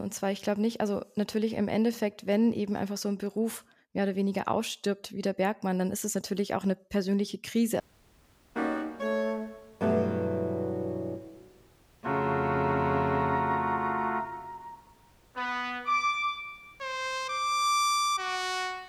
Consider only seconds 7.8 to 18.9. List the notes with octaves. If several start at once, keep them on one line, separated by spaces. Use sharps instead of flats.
B2 G3 A#3 C#4 D#4 F#4
A3 C#5
G2 B2 E3 F#3 A3 B3
F2 C#3 A3 F4 F#4 A#5
B3
D6
C5
D6
F#4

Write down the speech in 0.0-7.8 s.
Und zwar, ich glaube nicht, also natürlich im Endeffekt, wenn eben einfach so ein Beruf mehr oder weniger ausstirbt wie der Bergmann, dann ist es natürlich auch eine persönliche Krise.